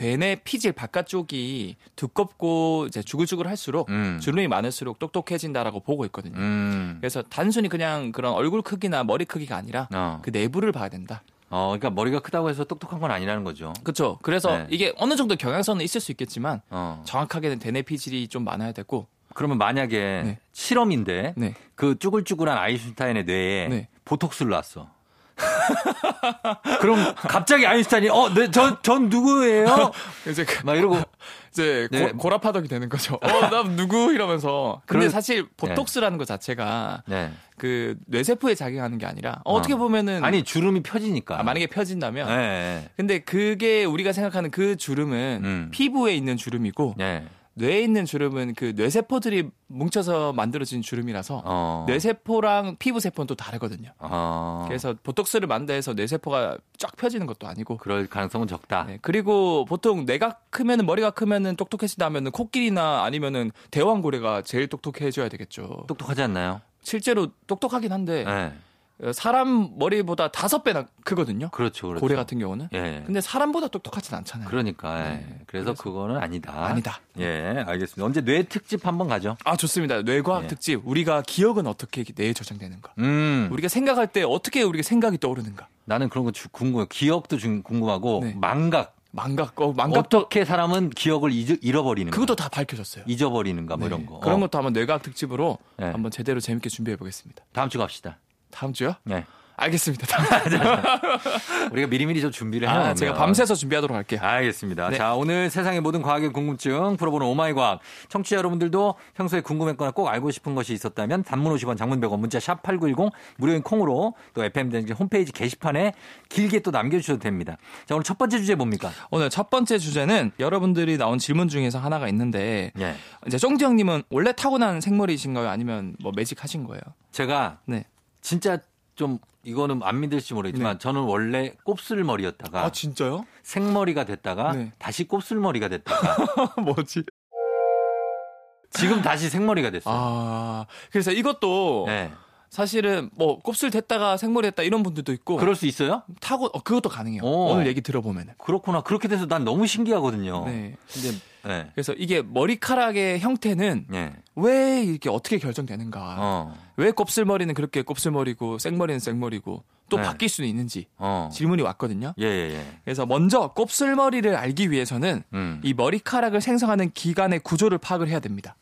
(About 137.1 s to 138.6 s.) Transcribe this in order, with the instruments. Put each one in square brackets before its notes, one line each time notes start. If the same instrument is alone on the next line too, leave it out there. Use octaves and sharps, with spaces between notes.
[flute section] A#4 C5 F5 G5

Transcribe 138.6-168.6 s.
지금 다시 생머리가 됐어요. 아 그래서 이것도 네. 사실은 뭐 곱슬 됐다가 생머리 됐다 이런 분들도 있고 그럴 수 있어요? 타고 어, 그것도 가능해요. 오. 오늘 얘기 들어보면은. 그렇구나. 그렇게 돼서 난 너무 신기하거든요. 네. 근데 네. 그래서 이게 머리카락의 형태는 네. 왜 이렇게 어떻게 결정되는가? 어. 왜 곱슬머리는 그렇게 곱슬머리고 생머리는 생머리고 또 네. 바뀔 수는 있는지 어. 질문이 왔거든요. 예, 예, 예. 그래서 먼저 곱슬머리를 알기 위해서는 음. 이 머리카락을 생성하는 기관의 구조를 파악을 해야 됩니다.